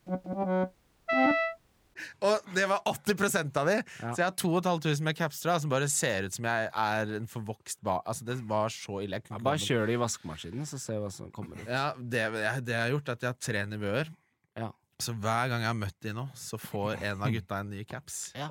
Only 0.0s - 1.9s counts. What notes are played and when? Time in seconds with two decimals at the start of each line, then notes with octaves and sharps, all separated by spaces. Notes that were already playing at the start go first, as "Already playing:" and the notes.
0.09 F#3
0.27 F#3
0.34 G3
0.43 F#3
1.09 E5
1.14 C4
1.25 D4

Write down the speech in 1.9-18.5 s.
Og det var 80% av de. Ja. Så jeg har 2500 med capstra som bare ser ut som jeg er en forvokst ba... Altså, det var så ille. Jeg kunne Ja, bare kjør det i vaskemaskinen, så ser vi hva som kommer ut. ja, det, det jeg har gjort, er at jeg har tre nivåer. Så hver gang jeg har møtt de nå, så får en av gutta en ny caps. Ja.